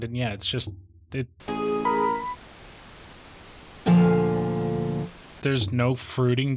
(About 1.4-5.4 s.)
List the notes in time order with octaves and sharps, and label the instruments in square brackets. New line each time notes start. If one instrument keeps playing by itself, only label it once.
[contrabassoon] A1 [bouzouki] G#4
[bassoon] A#4 [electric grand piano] B5
[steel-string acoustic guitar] D2 A#2 D3 F3 F5 G#5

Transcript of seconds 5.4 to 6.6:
there's no fruiting